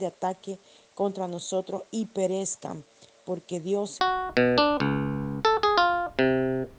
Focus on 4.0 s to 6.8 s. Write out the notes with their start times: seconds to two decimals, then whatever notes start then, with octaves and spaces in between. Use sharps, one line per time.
4.01 F#4
4.37 B2
4.58 D4
4.80 C#2
5.45 A4
5.63 G#4
5.78 F4
6.19 C3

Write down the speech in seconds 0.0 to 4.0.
de ataque contra nosotros y perezcan, porque Dios